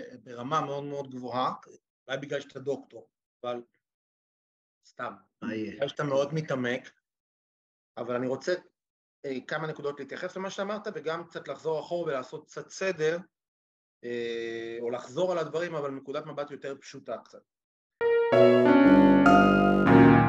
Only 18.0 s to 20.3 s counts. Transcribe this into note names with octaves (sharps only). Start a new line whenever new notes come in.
A#4
B2 C#5 E5
C#4 D4
G1
G1 F5 D#6 F6
C#2 F#2 A#2 D#3